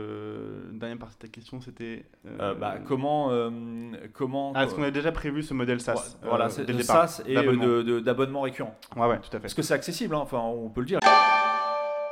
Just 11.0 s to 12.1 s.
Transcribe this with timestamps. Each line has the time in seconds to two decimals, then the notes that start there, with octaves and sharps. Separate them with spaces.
11.02 D5 G5 A5